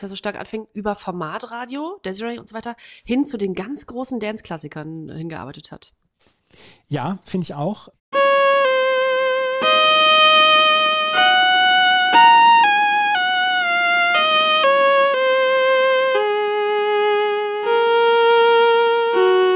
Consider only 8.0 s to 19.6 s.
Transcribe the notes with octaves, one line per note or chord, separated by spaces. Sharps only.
C#5
C5
D#5
F#5
A#5
G#5
F#5
F5
D#5
C#5
C5
G#4
A#4
F#4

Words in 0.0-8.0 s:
ja so stark anfing, über Formatradio, Desiree und so weiter, hin zu den ganz großen Dance-Klassikern äh, hingearbeitet hat. Ja, finde ich auch.